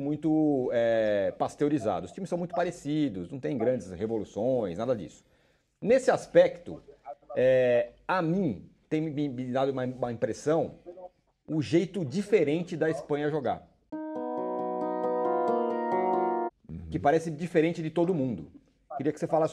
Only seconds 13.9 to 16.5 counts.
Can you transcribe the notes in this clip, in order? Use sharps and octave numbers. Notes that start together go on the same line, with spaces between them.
D#4
B3
F#3
F#3
D#4
B3
F4
A#3
A#4
F#3
F4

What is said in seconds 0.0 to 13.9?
muito é, pasteurizado. Os times são muito parecidos, não tem grandes revoluções, nada disso. Nesse aspecto, é, a mim tem me dado uma, uma impressão o jeito diferente da Espanha jogar,